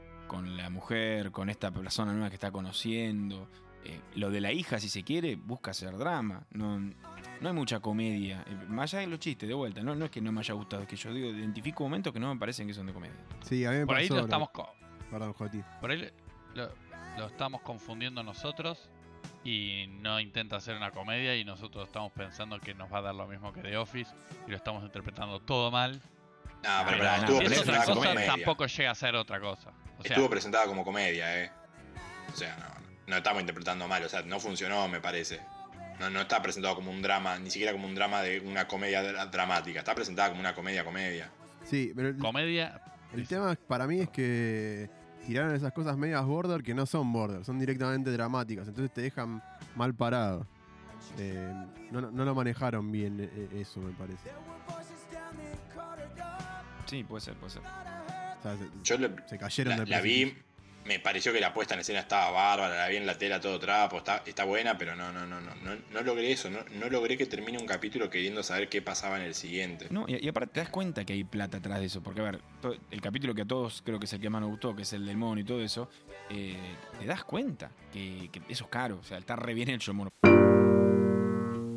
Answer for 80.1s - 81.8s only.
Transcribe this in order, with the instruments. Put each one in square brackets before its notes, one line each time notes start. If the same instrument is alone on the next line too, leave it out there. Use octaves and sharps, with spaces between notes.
[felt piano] G2 D7 [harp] A#2 F#6 [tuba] G3 [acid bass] F4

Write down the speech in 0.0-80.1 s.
con la mujer, con esta persona nueva que está conociendo, eh, lo de la hija, si se quiere, busca hacer drama. No, no hay mucha comedia. Eh, más allá de los chistes, de vuelta. No, no es que no me haya gustado, es que yo digo, identifico momentos que no me parecen que son de comedia. Sí, a mí me Por ahí lo estamos. Perdón, Por ahí lo, lo estamos confundiendo nosotros y no intenta hacer una comedia y nosotros estamos pensando que nos va a dar lo mismo que The Office y lo estamos interpretando todo mal. No, pero, como comedia. tampoco llega a ser otra cosa. Estuvo presentada como comedia, eh. O sea, no, no estamos interpretando mal, o sea, no funcionó, me parece. No, no está presentado como un drama, ni siquiera como un drama de una comedia dramática. Está presentada como una comedia comedia. Sí, pero comedia. El tema para mí es que tiraron esas cosas medias border que no son border, son directamente dramáticas, entonces te dejan mal parado. Eh, no, lo manejaron bien eh, eso, me parece. Sí, puede ser, puede ser. Yo se cayeron la, la vi, me pareció que la puesta en escena estaba bárbara, la vi en la tela todo trapo, está, está buena, pero no, no, no, no, no, logré eso, no, logré que termine un capítulo queriendo saber qué pasaba en el siguiente. No, y, aparte te das cuenta que hay plata atrás de eso, porque a ver, el capítulo que a todos creo que es el que más nos gustó, que es el del mono y todo eso, eh, te das cuenta que, eso es caro, o sea, está re bien hecho el mono,